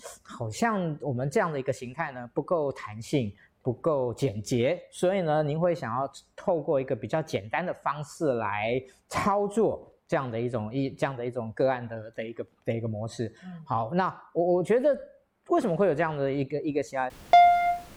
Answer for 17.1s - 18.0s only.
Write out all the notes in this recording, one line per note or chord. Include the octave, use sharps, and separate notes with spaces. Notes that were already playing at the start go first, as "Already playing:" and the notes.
F5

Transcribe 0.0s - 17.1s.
好像我们这样的一个形态呢不够弹性。不够简洁，所以呢，您会想要透过一个比较简单的方式来操作这样的一种一这样的一种个案的的一个的一个模式。好，那我我觉得为什么会有这样的一个一个想法？